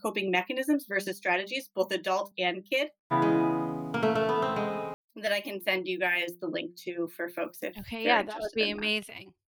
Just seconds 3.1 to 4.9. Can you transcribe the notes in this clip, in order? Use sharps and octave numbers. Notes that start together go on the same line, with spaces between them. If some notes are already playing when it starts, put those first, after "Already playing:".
Already playing: C#3 E3 B3
G#3
A#3
A3
A3
B3
C4
G#3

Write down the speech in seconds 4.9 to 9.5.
that I can send you guys the link to for folks if Okay, yeah, that would be amazing.